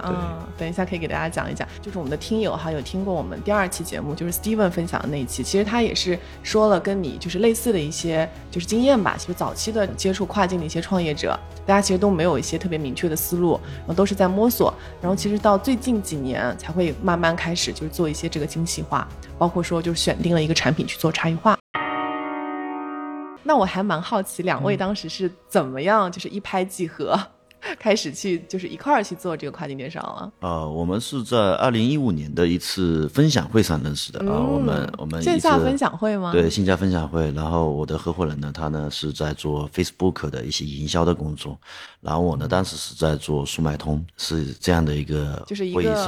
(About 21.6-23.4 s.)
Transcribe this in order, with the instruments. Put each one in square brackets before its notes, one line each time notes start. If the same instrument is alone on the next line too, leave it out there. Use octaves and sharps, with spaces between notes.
[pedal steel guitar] D4 D#4 F#4 A#4 D#5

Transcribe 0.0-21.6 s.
嗯，等一下可以给大家讲一讲，就是我们的听友哈有听过我们第二期节目，就是 Steven 分享的那一期，其实他也是说了跟你就是类似的一些就是经验吧。其实早期的接触跨境的一些创业者，大家其实都没有一些特别明确的思路，然后都是在摸索，然后其实到最近几年才会慢慢开始就是做一些这个精细化，包括说就是选定了一个产品去做差异化。